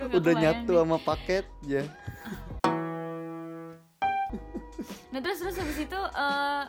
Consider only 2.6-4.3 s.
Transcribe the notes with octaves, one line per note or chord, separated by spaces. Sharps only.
E3 F#3
G5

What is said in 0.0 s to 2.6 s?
aduh, udah nyatu deh. sama paketnya